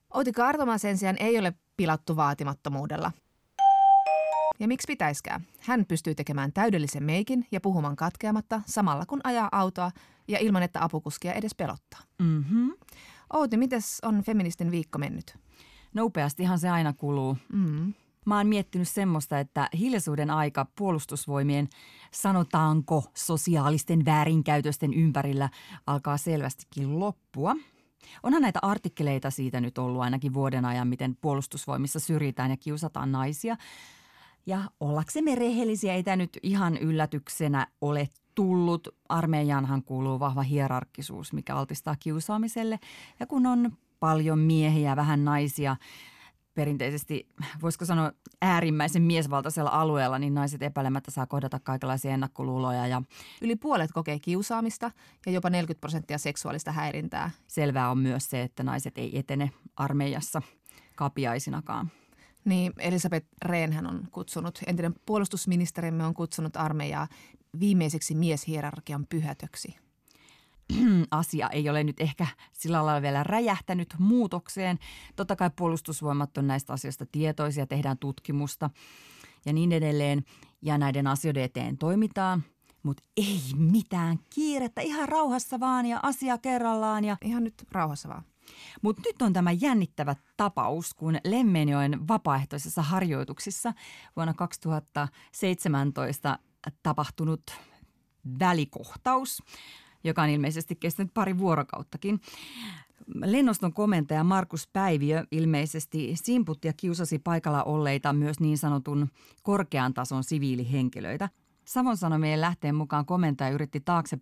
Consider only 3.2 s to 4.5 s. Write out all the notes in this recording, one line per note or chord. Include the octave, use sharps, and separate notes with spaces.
G5
D#5
A#5